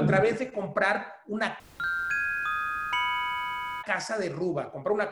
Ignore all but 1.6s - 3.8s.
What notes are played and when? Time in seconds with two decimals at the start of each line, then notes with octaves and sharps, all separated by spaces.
1.80 F6 G6
2.10 G#6 D#7
2.45 D#6
2.93 B5 C#7 F#7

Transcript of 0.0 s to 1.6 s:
a través de comprar una